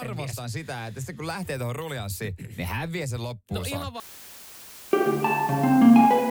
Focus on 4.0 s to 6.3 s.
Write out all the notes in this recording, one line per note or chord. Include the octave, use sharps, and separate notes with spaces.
G4
D2
A5
C#3
C4
A#3
G#5
B4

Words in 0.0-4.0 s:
arvostan sitä, että sitten kun lähtee tuohon ruljanssiin, niin hän vie sen loppuun No ihan saakka.